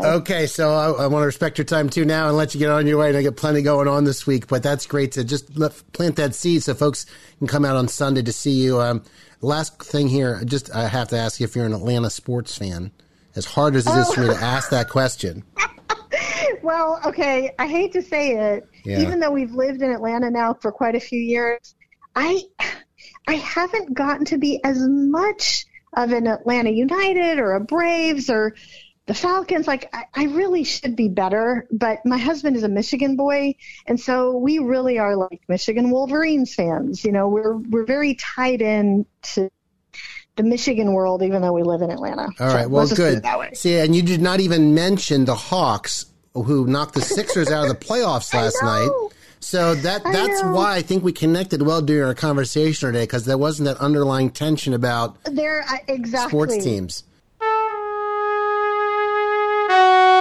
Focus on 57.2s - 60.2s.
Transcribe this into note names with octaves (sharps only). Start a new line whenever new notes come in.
A4
G#4
F#4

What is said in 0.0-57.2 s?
Okay, so I, I, want to respect your time too now and let you get on your way. And I get plenty going on this week, but that's great to just let, plant that seed so folks can come out on Sunday to see you. Um, last thing here, just I have to ask you if you're an Atlanta sports fan as hard as it is oh. for me to oh. ask that question. well, okay, I hate to say it, yeah. even though we've lived in Atlanta now for quite a few years, I I haven't gotten to be as much of an Atlanta United or a Braves or the Falcons. Like I, I really should be better, but my husband is a Michigan boy, and so we really are like Michigan Wolverines fans. You know, we're we're very tied in to the Michigan world, even though we live in Atlanta. All right, so well, good. See, and you did not even mention the Hawks, who knocked the Sixers out of the playoffs last night. So that that's why I think we connected well during our conversation today because there wasn't that underlying tension about there exactly sports teams.